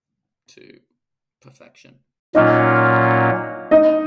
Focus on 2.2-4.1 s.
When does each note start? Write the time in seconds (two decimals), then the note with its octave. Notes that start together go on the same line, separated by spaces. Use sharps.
2.35 A#2 F#3 A#3 C#4 D#4 F4 D#5
3.71 D#4 D#5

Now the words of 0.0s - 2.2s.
to perfection.